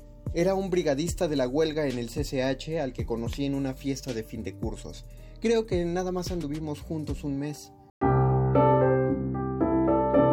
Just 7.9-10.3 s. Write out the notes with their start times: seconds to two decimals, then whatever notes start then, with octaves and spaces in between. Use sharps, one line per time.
8.01 C2 C3 G3 G4
8.29 G4
8.55 C2 C3 G3 A4 D5
8.73 A4
8.81 G4 C5
9.08 C2 C3 E3
9.34 G4
9.61 C2 C3 E3 E4 A4
9.87 A4 D5
10.13 C3 E3 A4 D5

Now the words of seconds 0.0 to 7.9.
Era un brigadista de la huelga en el CCH al que conocí en una fiesta de fin de cursos. Creo que nada más anduvimos juntos un mes.